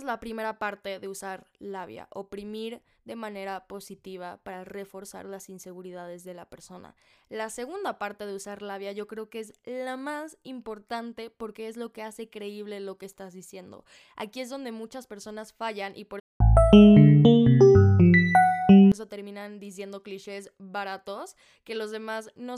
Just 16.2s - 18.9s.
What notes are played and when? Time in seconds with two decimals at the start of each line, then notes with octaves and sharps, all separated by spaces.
16.40 A1
16.57 E5
16.73 G#3
16.96 D3
17.25 A#3
17.46 C3
17.61 G4
17.75 G2
18.00 F3
18.14 B6
18.35 F#5
18.69 G3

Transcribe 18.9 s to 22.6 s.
eso terminan diciendo clichés baratos que los demás no